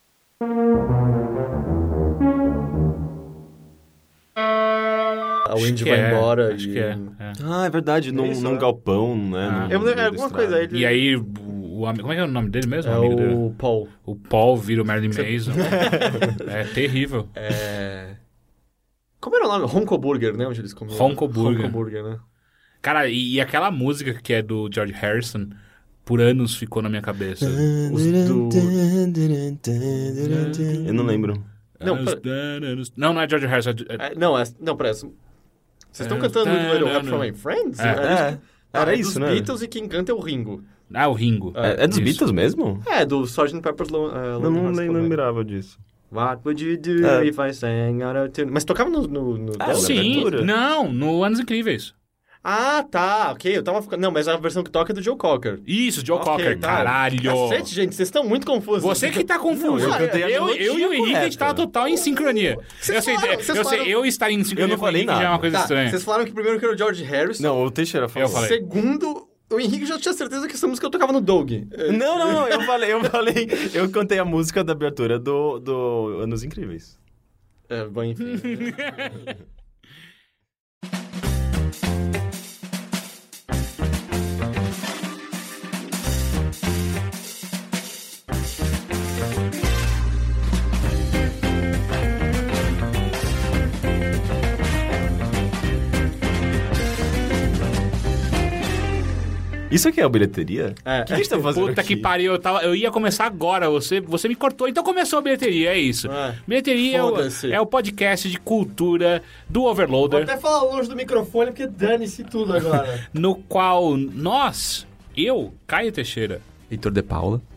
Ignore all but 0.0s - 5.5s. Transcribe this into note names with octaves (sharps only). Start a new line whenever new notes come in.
A#3
C2
B2
A#2
C3
D2
E2
D#2
C#4
D2
D#2
A3 E5
D6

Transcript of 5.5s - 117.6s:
a Acho Wendy que vai é, embora. Acho e... que é. é. Ah, é verdade, num, Isso, num é. galpão, né? Ah. no- Eu no lembro- meio da alguma coisa, estrada. ele- E aí, o. Como é que é o nome dele mesmo? É o amigo dele? Paul. O Paul vira o Marilyn Manson. é terrível. É... Como era o nome? Ronco Burger, né? Onde eles comiam. Ronco Burger. Ronco Burger, né? Cara, e, e aquela música que é do George Harrison, por anos ficou na minha cabeça. Os do... Eu não lembro. Não, não, não é George Harrison. é- é- É, não, é, não, pera. Vocês estão É, cantando tá, Little Help não, from não. My Friends? É. É, era é isso, dos né? Beatles e quem canta é o Ringo. Ah, o Ringo. É, é dos Isso. Beatles mesmo? É, do Sgt. Pepper's Lo- uh, Eu Lonely não Band. lembrava disso. What would you do É. if I sang out of tune? Mas tocava no... no, no Ah, sim. Sim, abertura? não, no Anos Incríveis. Ah, tá, ok. Eu tava ficando... Não, mas a versão que toca é do Joe Cocker. Isso, Joe Ok, Cocker, tá. caralho. Cacete, gente, vocês estão muito confusos. Você que tá confuso. Não, eu cantei a eu, eu e o Henrique, a gente tava total em sincronia. Vocês eu sei, falaram- eu, vocês sei, falaram- eu estar em sincronia Eu não com o falei Henrique já é uma nada. coisa Tá, estranha. vocês falaram que primeiro que era o George Harrison. Não, o Teixeira falou. Eu falei. Segundo, o Henrique já tinha certeza que essa música eu tocava no Doug. Não, não, não, eu falei, eu falei, eu cantei a música da abertura do, do Anos Incríveis. É, bom, enfim. Isso aqui é a bilheteria? É. O que a gente tá fazendo Puta aqui? que pariu, eu, tava, eu ia começar agora, você, você me cortou. Então começou a bilheteria, é isso. É. Bilheteria é o, é o podcast de cultura do Vou Overloader, até falar longe do microfone, porque dane-se tudo agora. no qual nós, eu, Caio Teixeira, Heitor de Paula.